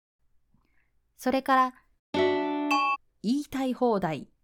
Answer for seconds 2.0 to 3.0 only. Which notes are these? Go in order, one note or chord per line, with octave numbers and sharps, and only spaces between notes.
D4 F#4 E5
G#5 C#6 E7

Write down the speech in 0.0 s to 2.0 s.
それから